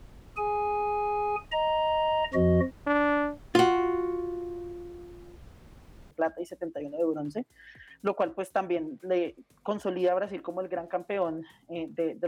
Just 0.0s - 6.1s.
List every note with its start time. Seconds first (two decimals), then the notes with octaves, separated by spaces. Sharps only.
0.37 G#4 G#5
1.52 D#5 A#5
2.34 F2 F3 F#4 D#5
2.87 D4
3.55 F4 F#4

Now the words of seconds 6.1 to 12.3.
plata y 71 de bronce, lo cual pues también le consolida a Brasil como el gran campeón eh, de, de